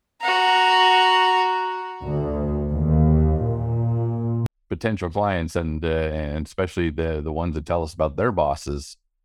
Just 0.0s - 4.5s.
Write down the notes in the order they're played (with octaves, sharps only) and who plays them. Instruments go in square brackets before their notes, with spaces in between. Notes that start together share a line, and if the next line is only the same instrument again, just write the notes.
[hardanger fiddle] F#4 A#5
[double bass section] D2
D#2
A#2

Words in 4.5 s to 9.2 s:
potential clients, and uh, and especially the the ones that tell us about their bosses,